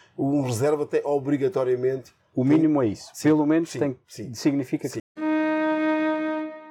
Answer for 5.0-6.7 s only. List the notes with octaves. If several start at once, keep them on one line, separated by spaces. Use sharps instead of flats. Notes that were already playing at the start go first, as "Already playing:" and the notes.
D#4